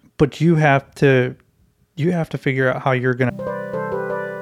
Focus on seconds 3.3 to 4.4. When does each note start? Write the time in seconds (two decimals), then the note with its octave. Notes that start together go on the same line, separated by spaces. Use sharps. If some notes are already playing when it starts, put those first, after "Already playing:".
Already playing: C3 E3 G3
3.39 C5
3.47 B4 D5
3.73 C3 E3 G3 A4 C5
3.92 G4 B4
4.10 B4 D5